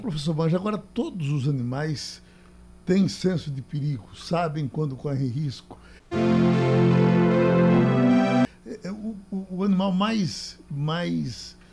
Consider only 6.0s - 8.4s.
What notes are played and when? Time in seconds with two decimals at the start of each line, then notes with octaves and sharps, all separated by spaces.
6.11 F2 C3 F3 A3 F4
6.52 A4
6.90 B4
7.30 C5
7.69 C3 G3 B3 E5
8.09 G5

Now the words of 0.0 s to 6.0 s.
professor, mas agora todos os animais têm senso de perigo, sabem quando correm risco.